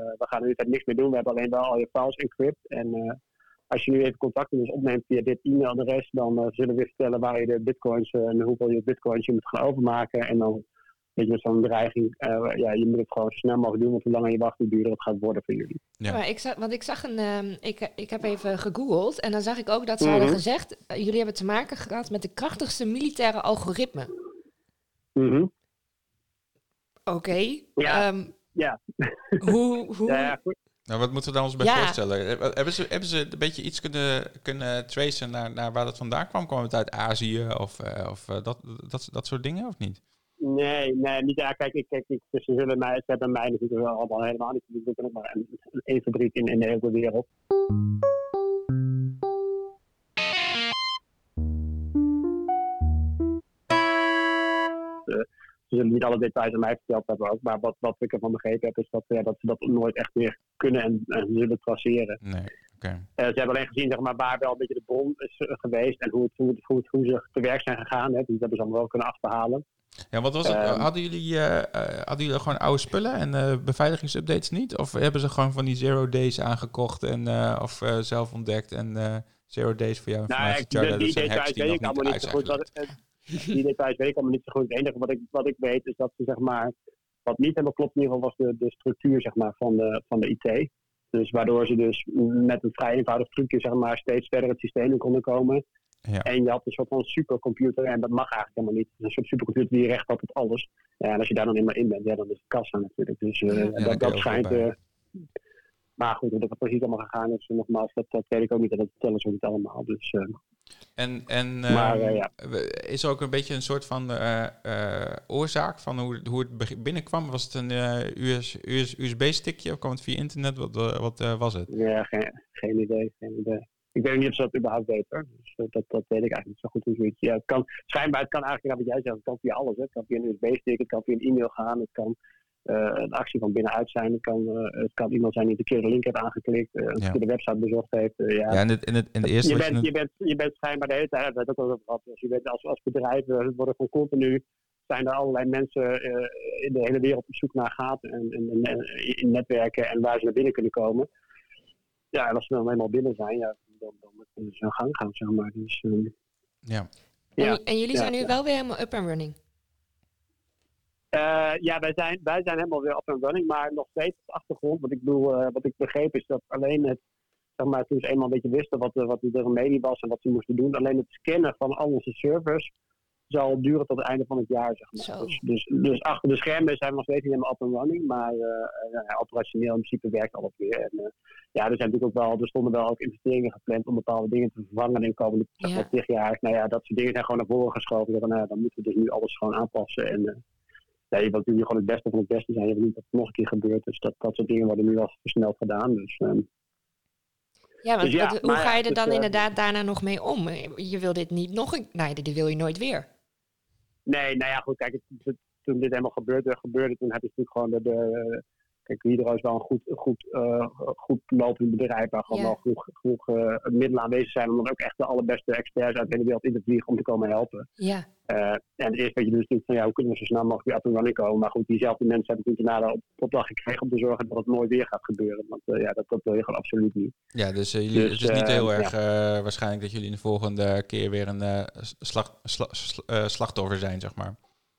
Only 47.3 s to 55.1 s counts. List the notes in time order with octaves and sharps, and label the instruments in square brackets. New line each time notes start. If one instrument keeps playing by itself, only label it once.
[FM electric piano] G4
G#2
C#5
G4
C3
G4
[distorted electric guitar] A4 D#5
F4 F#4
A#3
C6
[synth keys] D#2
D4
F4
F#5
D#2
E4
[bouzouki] E4 [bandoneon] C#5 B5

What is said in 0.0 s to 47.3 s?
we gaan nu tijd niks meer doen. We hebben alleen wel al je files encrypt. En als je nu even contact met ons opneemt via dit e-mailadres... dan zullen we vertellen waar je de bitcoins en hoeveel je bitcoins je moet gaan overmaken. En dan weet je, zo'n dreiging, uh, ja, je moet het gewoon zo snel mogelijk doen, want hoe langer je wacht, hoe duurder het gaat worden voor jullie. Ja. Maar ik zag, want ik zag een, uh, ik, ik heb even gegoogeld en dan zag ik ook dat ze hadden mhm. gezegd, uh, jullie hebben te maken gehad met de krachtigste militaire algoritme. Mm Oké. Okay. Ja. Um, ja. Hoe, hoe... Ja, nou, wat moeten we dan ons bij voorstellen? Eh, hebben ze, hebben ze een beetje iets kunnen, kunnen tracen naar, naar waar dat vandaan kwam? Kwam het uit Azië of, of dat, dat, dat soort dingen of niet? Nee, nee, niet. Ja, kijk, ik, kijk ik, ze, zullen mij, ze hebben mij natuurlijk wel allemaal helemaal niet. Ik ben maar een, een fabriek in, in de hele wereld.